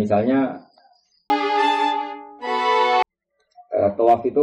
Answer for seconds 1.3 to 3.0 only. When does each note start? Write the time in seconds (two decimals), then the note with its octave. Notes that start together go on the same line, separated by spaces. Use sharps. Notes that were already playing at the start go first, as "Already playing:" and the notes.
Already playing: D4 G#4
1.56 A5
2.43 B3 F#4 A4 B5